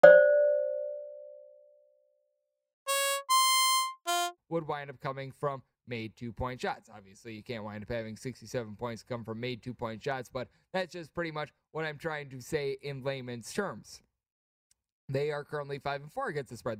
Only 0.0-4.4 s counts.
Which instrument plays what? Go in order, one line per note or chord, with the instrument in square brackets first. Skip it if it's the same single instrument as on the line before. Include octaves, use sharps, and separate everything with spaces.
[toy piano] C5 D5
[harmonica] C#5
C6
F4